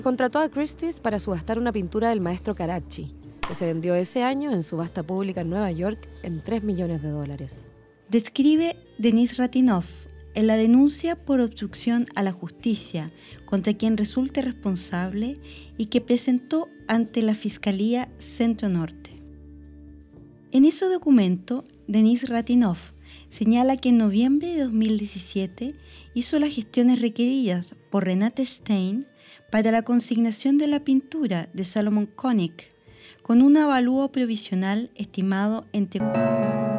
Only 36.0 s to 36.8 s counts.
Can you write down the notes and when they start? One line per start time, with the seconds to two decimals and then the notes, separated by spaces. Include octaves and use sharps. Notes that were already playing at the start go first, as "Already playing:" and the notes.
Already playing: C#3 A3 F#5
36.14 A#2 E5
36.42 G#3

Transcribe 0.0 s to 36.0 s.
contrató a Christie's para subastar una pintura del maestro Karachi, que se vendió ese año en subasta pública en Nueva York en 3 millones de dólares. Describe Denis Ratinoff en la denuncia por obstrucción a la justicia contra quien resulte responsable y que presentó ante la Fiscalía Centro Norte. En ese documento, Denis Ratinoff señala que en noviembre de 2017 hizo las gestiones requeridas por Renate Stein para la consignación de la pintura de Salomon Koenig con un avalúo provisional estimado entre